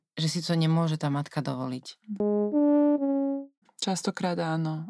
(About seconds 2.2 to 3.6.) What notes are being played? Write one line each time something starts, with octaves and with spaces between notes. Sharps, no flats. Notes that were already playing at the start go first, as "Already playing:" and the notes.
Already playing: G#3
D4
C#4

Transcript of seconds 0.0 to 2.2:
že si to nemôže tá matka dovoliť.